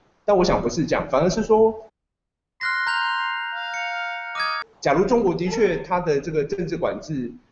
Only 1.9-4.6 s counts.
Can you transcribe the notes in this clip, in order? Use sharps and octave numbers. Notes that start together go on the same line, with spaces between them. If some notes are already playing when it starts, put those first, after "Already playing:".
C6 F6 F#6 A#6
A#5 G6 F7
F5
C#7
D#5 D6 F6 G#6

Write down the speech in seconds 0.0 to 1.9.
但我想不是这样，反而是说，